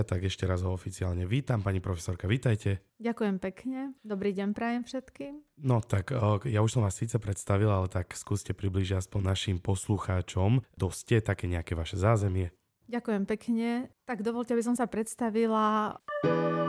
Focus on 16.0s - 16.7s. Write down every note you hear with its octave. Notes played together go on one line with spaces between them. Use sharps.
D5
E3 B3 D4 G#4 B4